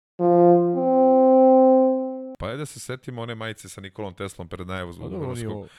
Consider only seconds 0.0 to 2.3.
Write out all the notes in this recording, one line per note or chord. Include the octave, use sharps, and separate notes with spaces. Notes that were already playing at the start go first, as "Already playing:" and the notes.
F3
C4